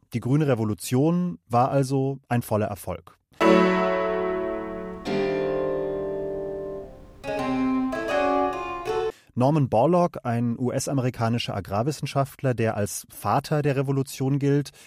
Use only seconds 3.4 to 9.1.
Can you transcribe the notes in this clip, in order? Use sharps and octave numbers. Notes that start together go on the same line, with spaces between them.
F#3 A3 E4
D3 D#3 F3 G3 A3 C4
G#3 C#4
C3 C4
A3 E4
C#4 F#4 G#4 D5
F4
F#4 G#4 A4